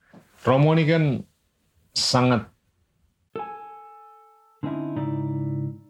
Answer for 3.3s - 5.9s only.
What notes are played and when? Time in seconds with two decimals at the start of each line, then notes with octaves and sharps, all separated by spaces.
3.36 A4 G#5
4.63 D3 C4 C#4 D#4 E4
4.96 G#2 C#3 D#4 E4 D5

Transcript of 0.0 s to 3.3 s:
Romo ini kan sangat